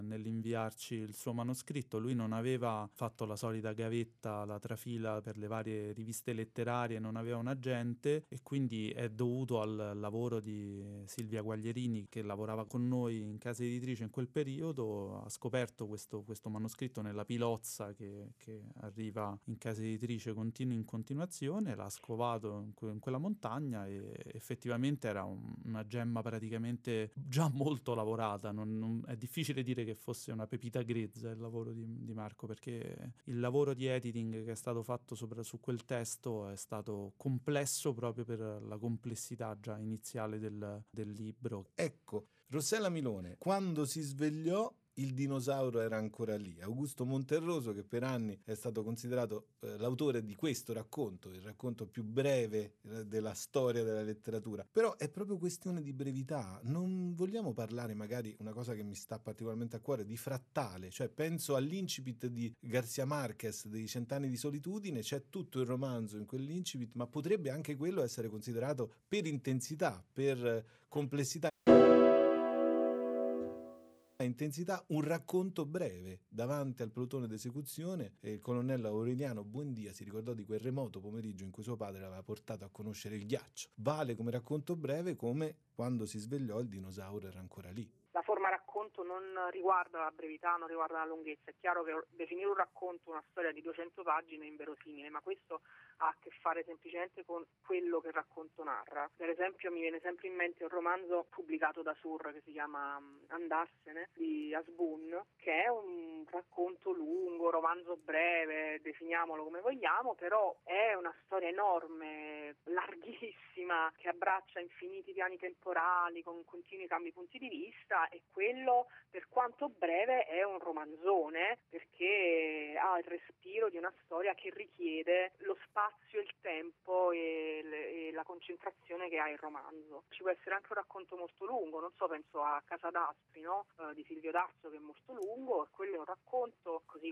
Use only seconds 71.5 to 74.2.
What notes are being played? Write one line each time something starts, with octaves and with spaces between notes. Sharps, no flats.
B3 E4 G4 C#5 E5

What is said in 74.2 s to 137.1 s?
e intensità, un racconto breve davanti al plotone d'esecuzione esecuzione e il colonnello Aureliano Buendia si ricordò di quel remoto pomeriggio in cui suo padre l'aveva portato a conoscere il ghiaccio. Vale come racconto breve come quando si svegliò il dinosauro era ancora lì. La forma forma racconto non riguarda la brevità, non riguarda la lunghezza. È chiaro che definire un racconto una storia di 200 pagine è inverosimile, ma questo ha a che fare semplicemente con quello che il racconto narra. Per esempio mi viene sempre in mente un romanzo pubblicato da Sur che si chiama mm, Andarsene di Asbun, che è un racconto lungo, romanzo breve, definiamolo come vogliamo, però è una storia enorme, larghissima, che abbraccia infiniti piani temporali con continui cambi punti di vista e quello per quanto breve è un romanzone perché ha il respiro di una storia che richiede lo spazio il tempo e, e, la concentrazione che ha il romanzo. Ci può essere anche un racconto molto lungo, non so, penso a Casa d'Astri no? uh, di Silvio D'Arzo che è molto lungo, e quello è un racconto, così